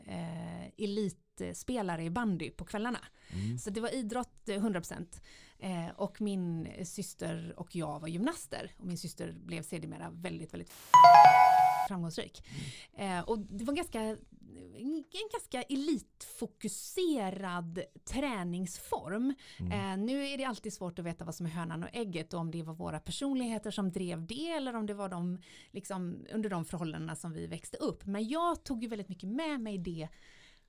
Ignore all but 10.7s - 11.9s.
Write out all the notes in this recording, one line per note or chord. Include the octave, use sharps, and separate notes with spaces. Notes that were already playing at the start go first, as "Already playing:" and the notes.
B5
F5
G#5
F#5